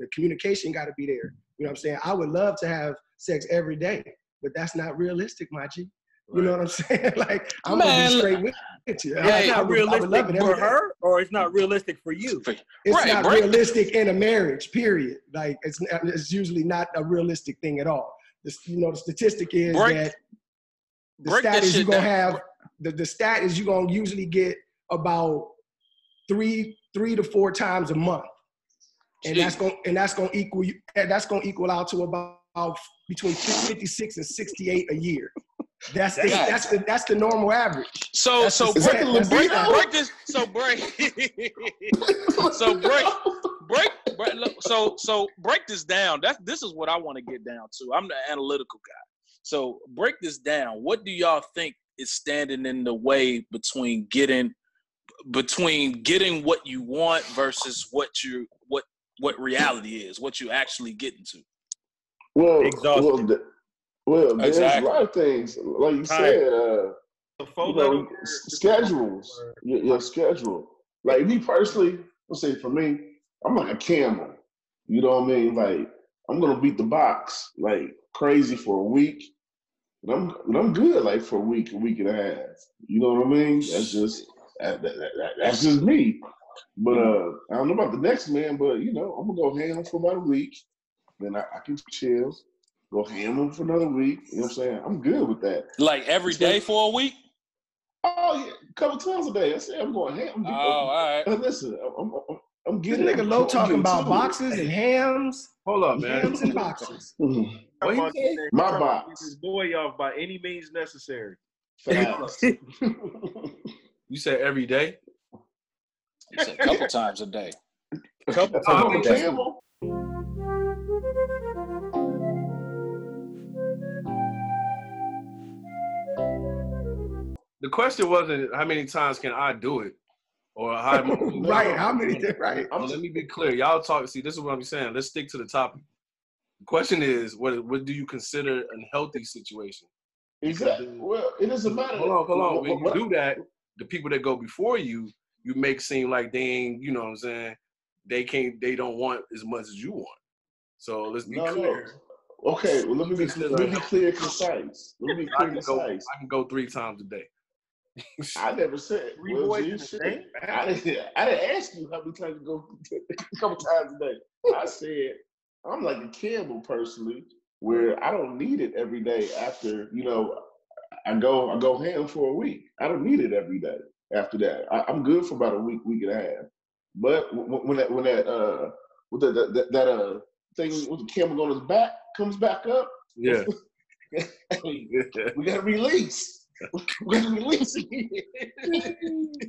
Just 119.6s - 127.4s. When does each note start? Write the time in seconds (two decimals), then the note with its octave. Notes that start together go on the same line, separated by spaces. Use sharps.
119.82 C2 C3 F3 G#3 F4
120.35 G4
120.88 G#4
121.01 C5
121.14 C5
121.27 C5
121.41 A#4
121.54 F4
121.67 F4
121.80 G4
121.93 C#3 F3 G#3 C4 F4 G#4
122.07 C5
122.20 E5
122.33 F5
122.47 A#4
123.53 C5
123.79 C#5
124.05 A#2 G3 C#4 E4 G5
125.64 F5
126.06 C#5
126.17 C2 C3 G3 C4 E4 E5
126.43 C#5
126.70 C5
126.83 A#4
126.96 G#4
127.09 G4